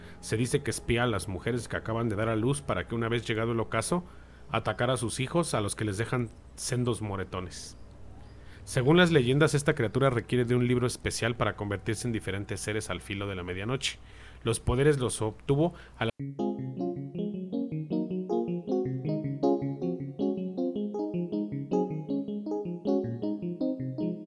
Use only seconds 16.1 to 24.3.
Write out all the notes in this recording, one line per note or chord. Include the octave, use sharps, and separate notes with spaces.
C#3
G#3 C4 F4 G#4
C3
F#3 C#4 F4
C#3
F3 G#3
F#3
A#3 C#4
D#3
F#3 A#3 D#4
F#3
A#3 F4 G#4
F3
G#3 C4 F#4
C3
D#3 G#3 D#4
C#3
G#3 C#4 F4 G#4
C#3
F3 C4 F#4
C#3
G#3 C#4 F#4
F#3
C4 F4
G#3
D#4 G#4
F3
G#3 D#4
C#3
F#3 C4 D#4 G#4
D#3
G#3 C#4
G#3
D#4 G#4
F3
G#3 C#4 F#4
A#2
G#3 D#4
F3
C4 D#4
C3
F3 G#3 D#4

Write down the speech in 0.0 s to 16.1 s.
Se dice que espía a las mujeres que acaban de dar a luz para que una vez llegado el ocaso, atacar a sus hijos a los que les dejan sendos moretones. Según las leyendas, esta criatura requiere de un libro especial para convertirse en diferentes seres al filo de la medianoche. Los poderes los obtuvo al